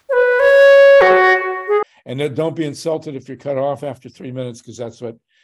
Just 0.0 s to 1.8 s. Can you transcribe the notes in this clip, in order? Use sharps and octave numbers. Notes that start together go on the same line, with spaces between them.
C#5
B4
C#5
F#4
G#4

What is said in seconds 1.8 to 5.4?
and don't be insulted if you're cut off after three minutes because that's what